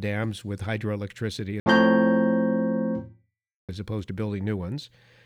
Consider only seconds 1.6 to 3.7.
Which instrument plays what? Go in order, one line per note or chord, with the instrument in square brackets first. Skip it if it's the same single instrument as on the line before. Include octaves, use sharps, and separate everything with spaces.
[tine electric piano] A2 F3 C4 C#5 A#5 G6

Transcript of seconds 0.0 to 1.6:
dams with hydroelectricity